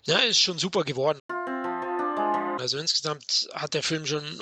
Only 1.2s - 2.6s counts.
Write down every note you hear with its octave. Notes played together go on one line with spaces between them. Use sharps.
F4
C4
F3
F3
D4
G#3
F3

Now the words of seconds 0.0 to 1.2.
Ja, ist schon super geworden.